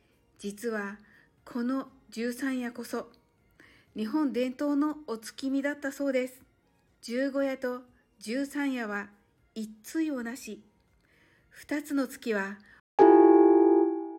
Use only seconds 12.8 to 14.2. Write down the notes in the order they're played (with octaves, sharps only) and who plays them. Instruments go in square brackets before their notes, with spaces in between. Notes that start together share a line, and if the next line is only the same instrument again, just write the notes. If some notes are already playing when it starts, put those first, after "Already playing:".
[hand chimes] E4 F4 G4 A4 G#5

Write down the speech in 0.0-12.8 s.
実はこの十三夜こそ日本伝統のお月見だったそうです。十五夜と十三夜は一対をなし、二つの月は